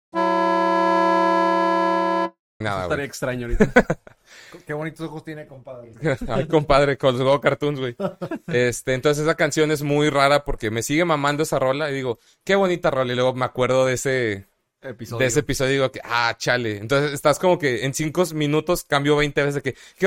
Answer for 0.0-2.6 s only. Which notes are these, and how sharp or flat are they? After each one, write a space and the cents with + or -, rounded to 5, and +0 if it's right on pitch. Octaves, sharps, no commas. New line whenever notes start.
F#3 +0 E4 +25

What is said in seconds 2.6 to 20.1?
nada, Estaría extraño ahorita. Qué bonitos ojos tiene, compadre. Ay, compadre, con los Go Cartoons, güey. Este, entonces esa canción es muy rara porque me sigue mamando esa rola y digo, qué bonita rola. Y luego me acuerdo de ese, Episodio. de ese episodio digo que, ah, chale. Entonces estás como que en cinco minutos cambio 20 veces de que, qué